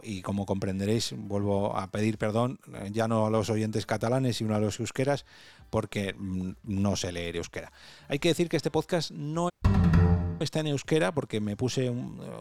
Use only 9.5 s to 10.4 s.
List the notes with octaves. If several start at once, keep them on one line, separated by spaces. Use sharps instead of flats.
G2
F2
E3
F2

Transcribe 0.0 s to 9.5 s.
y como comprenderéis vuelvo a pedir perdón eh, ya no a los oyentes catalanes sino a los euskeras porque mm, no sé leer euskera. Hay que decir que este podcast no